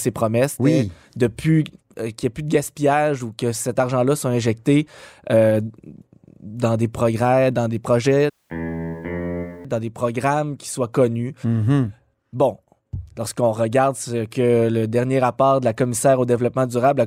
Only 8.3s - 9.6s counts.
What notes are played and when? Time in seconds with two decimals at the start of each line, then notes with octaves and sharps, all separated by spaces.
8.51 E2
9.05 F2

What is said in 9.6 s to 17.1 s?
dans des programmes qui soient connus. Mhm. Bon, lorsqu'on regarde ce que le dernier rapport de la commissaire au développement durable a